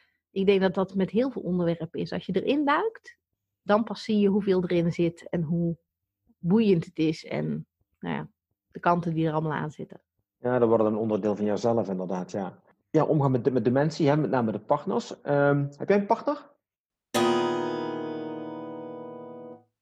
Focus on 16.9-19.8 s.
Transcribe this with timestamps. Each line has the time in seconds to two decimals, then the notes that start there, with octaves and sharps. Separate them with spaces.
17.14 A#2 D#3 E3 B3 G#4